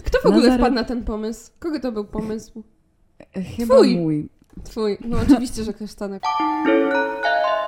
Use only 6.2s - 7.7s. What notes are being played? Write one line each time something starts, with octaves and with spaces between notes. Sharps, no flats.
F#5 A5 D6
D#4
C#4 E4 A4 C#5
A#5 F#6
D#5 F5 G#5 F#6
E5 C6